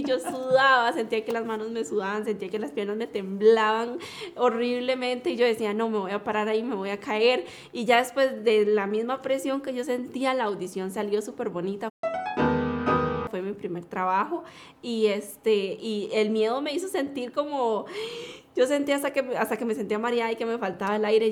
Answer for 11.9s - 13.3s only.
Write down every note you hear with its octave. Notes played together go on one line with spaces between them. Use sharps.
E5
F#5
G#5
E2 D#3 G#3 B3 A5
E2 D#3 G#3 B3 D#6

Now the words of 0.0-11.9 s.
Yo sudaba, sentía que las manos me sudaban, sentía que las piernas me temblaban horriblemente. Y yo decía, no, me voy a parar ahí, me voy a caer. Y ya después de la misma presión que yo sentía, la audición salió súper bonita,